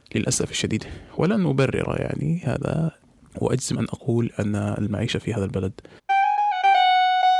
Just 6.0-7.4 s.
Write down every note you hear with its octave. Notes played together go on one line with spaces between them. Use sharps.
G5
G#5
G#5
F#5
G5
F#5
F#5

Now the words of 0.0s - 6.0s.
للأسف الشديد ولن أبرر يعني هذا وأجزم أن أقول أن المعيشة في هذا البلد